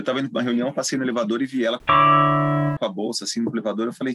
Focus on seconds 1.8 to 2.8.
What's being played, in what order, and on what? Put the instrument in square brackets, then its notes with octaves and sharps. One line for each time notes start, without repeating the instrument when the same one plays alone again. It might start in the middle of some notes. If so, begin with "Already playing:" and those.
[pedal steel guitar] D3 E4 C#5 C#6 D6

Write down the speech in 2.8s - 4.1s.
com a bolsa assim no elevador. Eu falei,